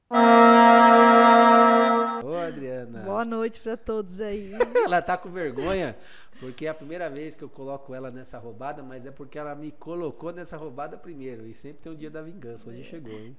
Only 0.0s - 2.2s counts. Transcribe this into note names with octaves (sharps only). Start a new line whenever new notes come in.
A#3 C4 E5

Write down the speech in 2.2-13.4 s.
Ô, Adriana. Boa noite para todos aí. ela tá com vergonha porque é a primeira vez que eu coloco ela nessa roubada, mas é porque ela me colocou nessa roubada primeiro e sempre tem um dia da vingança. Hoje chegou, hein?